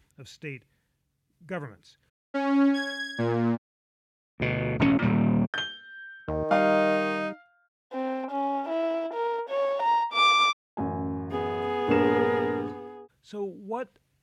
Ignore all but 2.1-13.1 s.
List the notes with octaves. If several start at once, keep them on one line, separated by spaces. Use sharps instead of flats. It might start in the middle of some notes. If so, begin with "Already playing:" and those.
C#4
G#6
A#2
D2 B2
E1 A1 G#2 C#4
D#1 D2 A#2 G3
G6 G7
D#2 D#3
G3 D#4 F5
C4
C#4
E4
A#4
C#5
A#5
D6
A1 F#2 G#5
B3 G#4
A#1 G2 A#4 E7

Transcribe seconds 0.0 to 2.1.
of state governments.